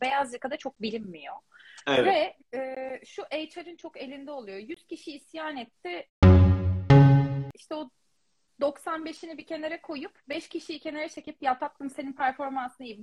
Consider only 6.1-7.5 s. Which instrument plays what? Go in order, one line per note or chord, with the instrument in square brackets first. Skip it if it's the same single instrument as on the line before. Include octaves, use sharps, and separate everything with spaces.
[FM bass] F#2
C#3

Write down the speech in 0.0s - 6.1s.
Beyaz yakada çok bilinmiyor. Evet. Ve e, şu HR'ın çok elinde oluyor. 100 kişi isyan etti.